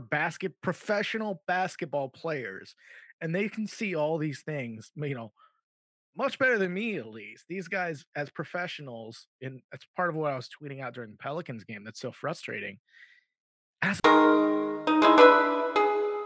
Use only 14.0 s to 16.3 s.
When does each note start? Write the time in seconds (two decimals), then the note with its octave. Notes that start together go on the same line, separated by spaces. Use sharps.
14.04 D#3 G#3 A#4
14.87 D#4
15.02 G#3 D#4 E4
15.18 D4 B4 E5 B5
15.76 G#4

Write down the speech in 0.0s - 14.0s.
basket professional basketball players and they can see all these things you know much better than me at least these guys as professionals and that's part of what I was tweeting out during the Pelicans game that's so frustrating as